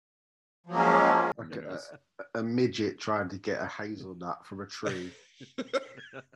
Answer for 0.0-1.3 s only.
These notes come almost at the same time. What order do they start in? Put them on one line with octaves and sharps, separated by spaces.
F3 F#3 A#3 G#3 C#4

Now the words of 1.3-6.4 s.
I Like it was- a, a midget trying to get a hazelnut from a tree.